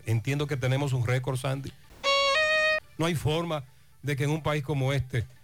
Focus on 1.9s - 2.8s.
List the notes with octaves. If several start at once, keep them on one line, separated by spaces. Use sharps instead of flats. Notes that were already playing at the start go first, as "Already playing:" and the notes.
C#5
D#5